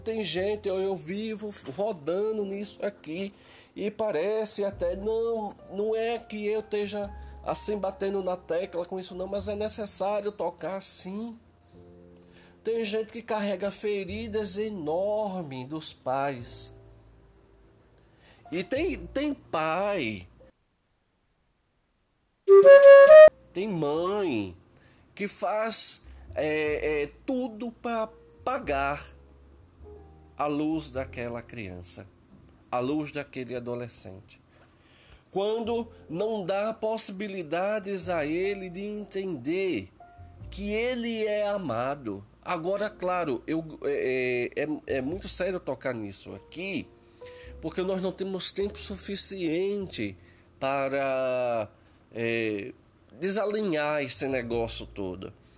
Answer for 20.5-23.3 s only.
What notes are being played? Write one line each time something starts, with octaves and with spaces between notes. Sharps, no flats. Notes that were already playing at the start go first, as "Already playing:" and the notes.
G4
C#5
C#5
D#5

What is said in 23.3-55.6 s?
tem mãe que faz é, é, tudo para pagar a luz daquela criança, a luz daquele adolescente. Quando não dá possibilidades a ele de entender que ele é amado. Agora, claro, eu, é, é, é, é muito sério tocar nisso aqui, porque nós não temos tempo suficiente para é, desalinhar esse negócio todo